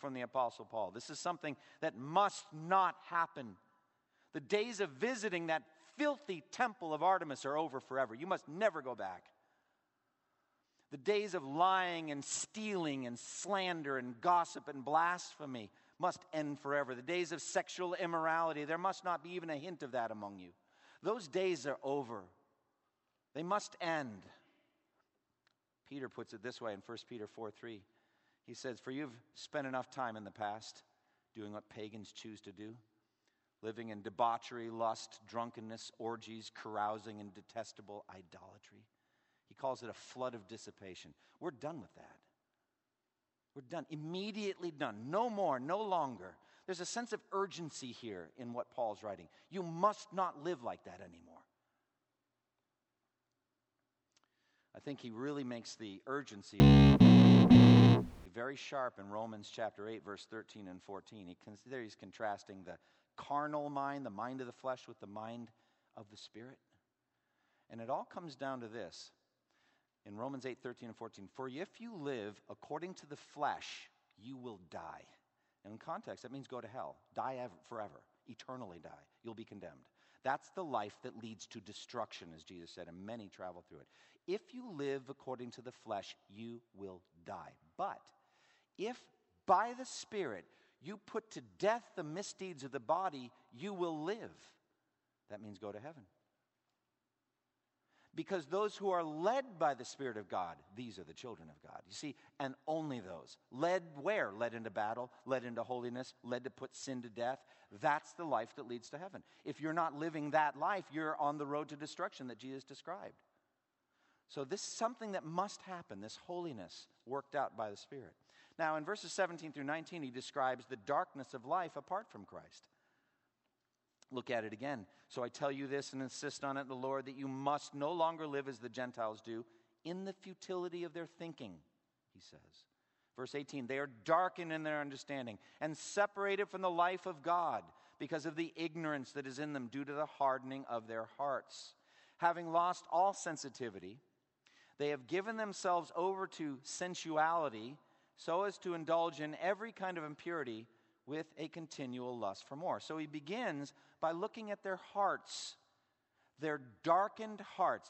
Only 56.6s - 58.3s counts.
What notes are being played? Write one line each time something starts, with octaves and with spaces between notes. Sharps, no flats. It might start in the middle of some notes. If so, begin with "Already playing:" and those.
Already playing: C#2 C#3 G#3
A#2 F#3 B3
A#2 F#3 B3